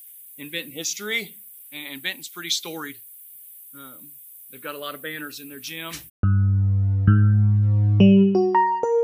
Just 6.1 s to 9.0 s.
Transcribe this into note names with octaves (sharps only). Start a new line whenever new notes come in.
G2
G#2
G3
F#4
A#5
A#4